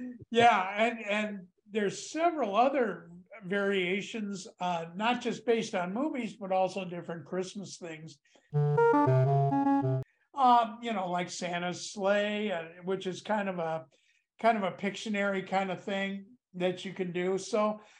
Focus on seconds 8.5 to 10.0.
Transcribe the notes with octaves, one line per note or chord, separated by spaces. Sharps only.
D3
A#4
D4
C3
C#3
C#4
C#4
C3